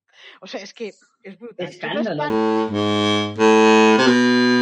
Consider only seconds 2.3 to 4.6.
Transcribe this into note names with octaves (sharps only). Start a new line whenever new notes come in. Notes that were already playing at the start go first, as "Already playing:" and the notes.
Already playing: A2
G#2
A2
C3
B2